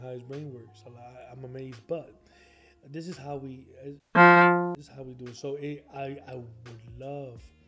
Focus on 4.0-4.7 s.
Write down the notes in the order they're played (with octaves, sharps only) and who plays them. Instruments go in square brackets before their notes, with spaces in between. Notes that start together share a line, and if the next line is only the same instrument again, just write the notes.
[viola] F3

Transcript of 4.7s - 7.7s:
is how we do it. So it, I I would love